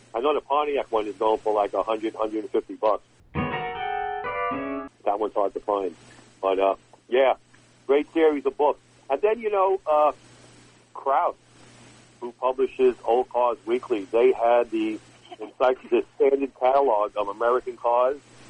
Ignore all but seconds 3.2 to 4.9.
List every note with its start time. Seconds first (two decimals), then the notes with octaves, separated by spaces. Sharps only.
3.35 D#3 G#3 B3 C#5
3.51 F#4 A4 A#4 F#5 A#5
3.75 G#4 A4 F#5 G5
4.24 B4 D5 F5
4.51 C#4 D4 G#4 C#5 E5